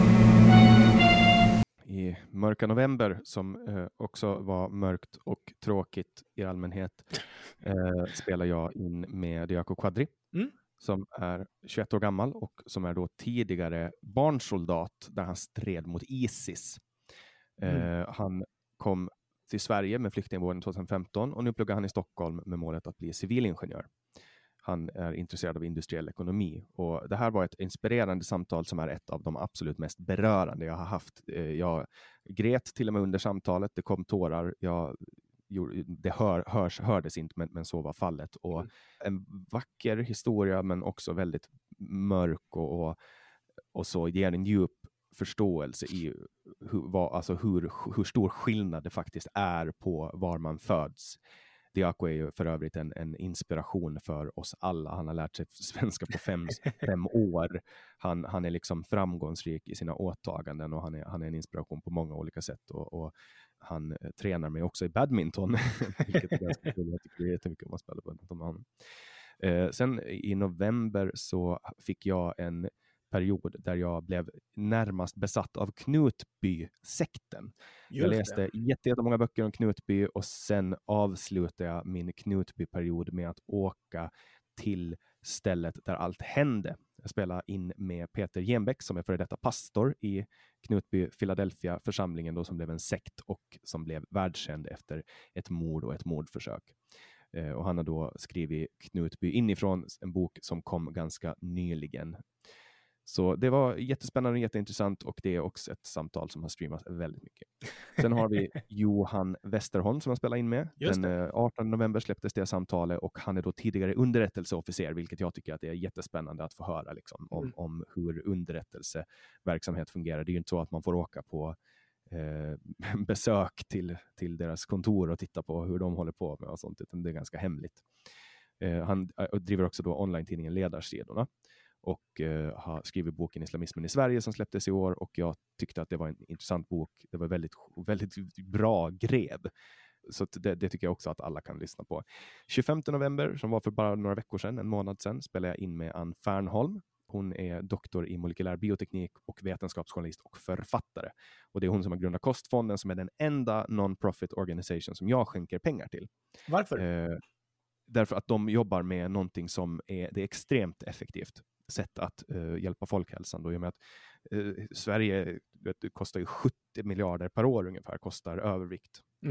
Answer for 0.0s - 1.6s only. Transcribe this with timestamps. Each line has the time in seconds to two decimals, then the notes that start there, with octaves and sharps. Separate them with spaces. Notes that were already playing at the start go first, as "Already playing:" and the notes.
Already playing: A#1 A2 F#3
0.48 F#5
0.98 F5